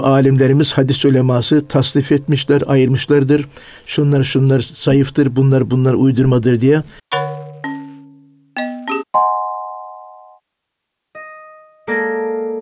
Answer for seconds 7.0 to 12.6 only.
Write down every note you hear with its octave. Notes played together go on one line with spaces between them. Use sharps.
D3 A#4 C#5 F#5 B5 C#6
C#4
B3 D#5
C#4 G4 G#4
D#5 F#5 G#5 A#5 C6
D#5
G#3 A#3 A4 D5 G#6 A#6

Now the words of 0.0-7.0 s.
alimlerimiz, hadis uleması tasnif etmişler, ayırmışlardır. Şunlar şunlar zayıftır, bunlar bunlar uydurmadır diye